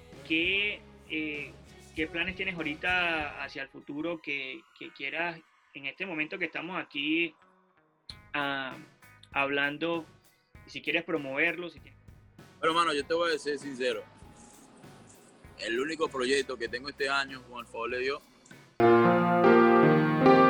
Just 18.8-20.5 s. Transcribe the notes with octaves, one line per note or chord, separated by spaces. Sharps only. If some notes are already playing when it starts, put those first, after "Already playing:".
Already playing: A#2 A#3 F4
F3
A#3 G4
D#3
C4 G4